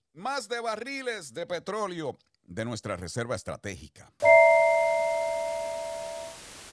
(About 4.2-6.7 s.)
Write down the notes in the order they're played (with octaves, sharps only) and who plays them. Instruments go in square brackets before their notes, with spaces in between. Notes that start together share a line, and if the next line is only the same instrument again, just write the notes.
[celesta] D5 E5 A#5 C7